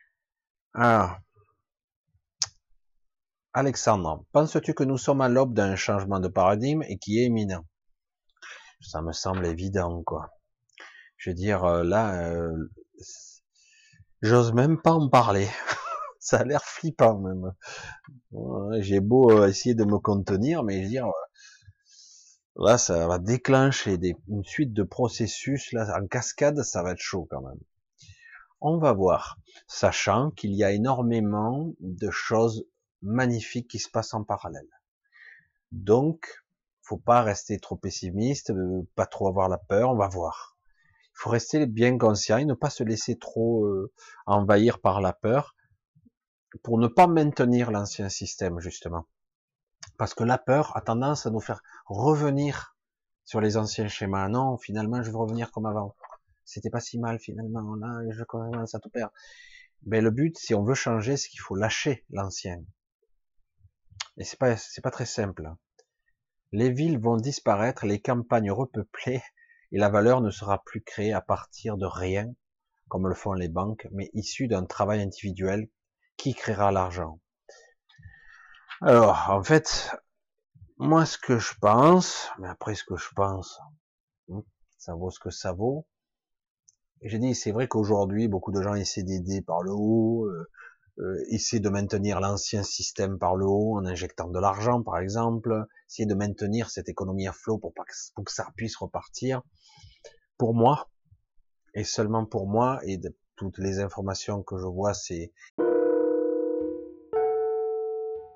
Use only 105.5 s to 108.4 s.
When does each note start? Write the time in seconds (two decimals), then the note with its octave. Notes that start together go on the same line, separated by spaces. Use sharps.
105.58 D#4 F4 A#4 B4
107.13 A4 F#5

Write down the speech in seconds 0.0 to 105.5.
Alors, Alexandre, penses-tu que nous sommes à l'aube d'un changement de paradigme et qui est imminent? Ça me semble évident, quoi. Je veux dire, euh, là, euh, j'ose même pas en parler. Ça a l'air flippant même. J'ai beau euh, essayer de me contenir, mais je veux dire, Là, ça va déclencher une suite de processus, là, en cascade, ça va être chaud quand même. On va voir, sachant qu'il y a énormément de choses magnifiques qui se passent en parallèle. Donc, faut pas rester trop pessimiste, euh, pas trop avoir la peur, on va voir. Il faut rester bien conscient et ne pas se laisser trop euh, envahir par la peur pour ne pas maintenir l'ancien système, justement. Parce que la peur a tendance à nous faire revenir sur les anciens schémas. Non, finalement, je veux revenir comme avant. C'était pas si mal finalement. Là, je commence à tout perdre. Mais le but, si on veut changer, c'est qu'il faut lâcher l'ancien. Et c'est pas, c'est pas très simple. Les villes vont disparaître, les campagnes repeuplées, et la valeur ne sera plus créée à partir de rien, comme le font les banques, mais issue d'un travail individuel qui créera l'argent. Alors, en fait, moi, ce que je pense, mais après, ce que je pense, hmm, ça vaut ce que ça vaut. J'ai dit, c'est vrai qu'aujourd'hui, beaucoup de gens essaient d'aider par le haut, euh, euh, essaient de maintenir l'ancien système par le haut en injectant de l'argent, par exemple, essayer de maintenir cette économie à flot pour, pour que ça puisse repartir. Pour moi, et seulement pour moi, et de toutes les informations que je vois, c'est